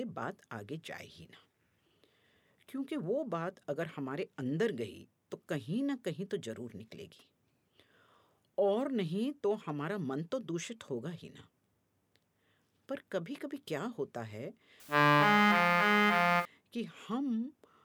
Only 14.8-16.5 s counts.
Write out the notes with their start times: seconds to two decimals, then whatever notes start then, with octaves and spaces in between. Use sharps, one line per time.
14.91 D3
15.20 G#3
15.49 F3
15.78 G#3
16.08 F3